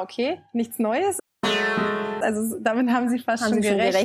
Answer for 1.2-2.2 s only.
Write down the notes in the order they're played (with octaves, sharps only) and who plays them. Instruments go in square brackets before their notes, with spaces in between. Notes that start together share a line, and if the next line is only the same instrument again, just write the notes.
[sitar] F#3 A3 [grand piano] G#3
[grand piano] G#3